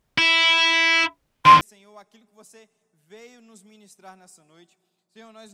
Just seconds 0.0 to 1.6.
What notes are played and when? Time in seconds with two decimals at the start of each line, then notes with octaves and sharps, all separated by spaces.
0.18 E4
1.46 E2 D#3 C6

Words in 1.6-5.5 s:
Senhor, aquilo que você veio nos ministrar nessa noite. Senhor, nós